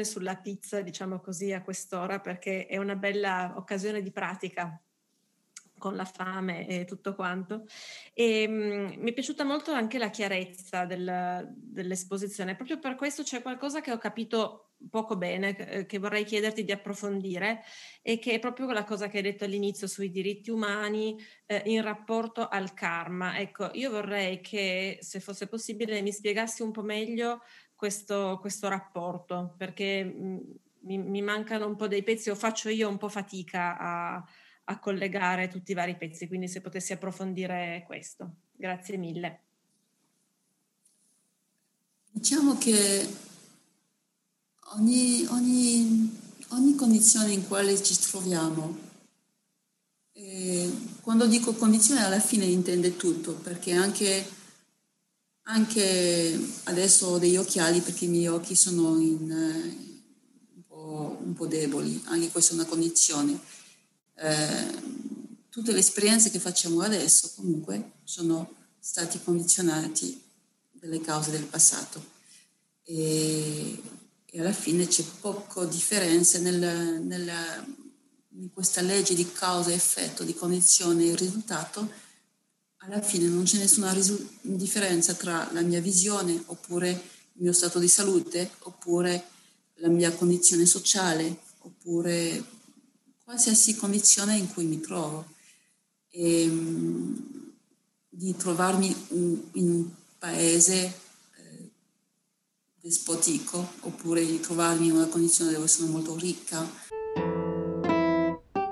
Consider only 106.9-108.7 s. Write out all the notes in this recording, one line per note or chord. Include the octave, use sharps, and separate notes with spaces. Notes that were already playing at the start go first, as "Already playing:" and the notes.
Already playing: A4
F2 E3
F4
E4
G4